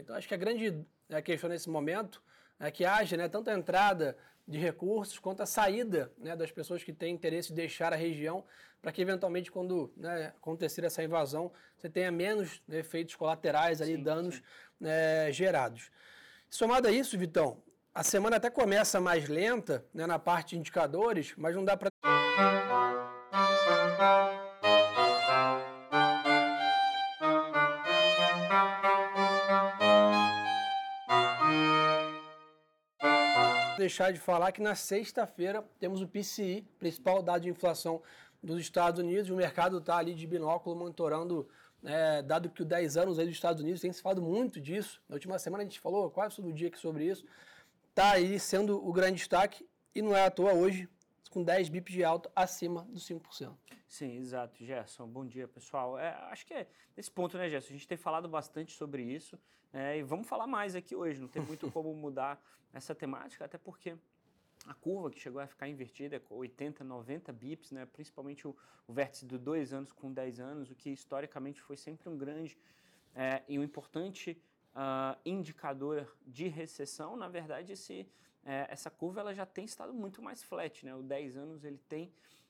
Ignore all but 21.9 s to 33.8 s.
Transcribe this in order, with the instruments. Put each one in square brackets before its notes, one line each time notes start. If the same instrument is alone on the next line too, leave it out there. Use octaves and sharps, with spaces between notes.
[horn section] D3 D4 [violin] B4
[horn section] G3
B2 B3
[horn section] G3 [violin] D5
[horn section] F3
G3
[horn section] G#2 G#3 [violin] D#5
[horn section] B2 B3 [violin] F5
[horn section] C3 C4
[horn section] D3 D4 [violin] G5
[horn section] D3 D4 [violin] F5
[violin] G5
[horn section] D#3 D#4
D3 D4
[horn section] F3 [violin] D#5
[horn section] F3
G3
G3
[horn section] G3 [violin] D5
[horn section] G3
[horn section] G#2 G#3 [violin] D#5
[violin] G#5
G5
[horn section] B2 B3 [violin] F5
[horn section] D#3 D#4 [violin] D#5
[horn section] D3 D4 [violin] F5
[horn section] B2 B3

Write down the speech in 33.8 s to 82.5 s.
deixar de falar que na sexta-feira temos o PCI, principal dado de inflação dos Estados Unidos. O mercado está ali de binóculo monitorando é, dado que o 10 anos aí dos Estados Unidos tem se falado muito disso. Na última semana a gente falou quase todo dia aqui sobre isso. Está aí sendo o grande destaque e não é à toa hoje, com 10 bips de alto acima dos 5%. Sim, exato, Gerson. Bom dia, pessoal. É, acho que é nesse ponto, né, Gerson? A gente tem falado bastante sobre isso é, e vamos falar mais aqui hoje. Não tem muito como mudar essa temática, até porque a curva que chegou a ficar invertida, 80, 90 bips, né? principalmente o, o vértice de dois anos com 10 anos, o que historicamente foi sempre um grande é, e um importante uh, indicador de recessão. Na verdade, esse, é, essa curva ela já tem estado muito mais flat. Né? O 10 anos ele tem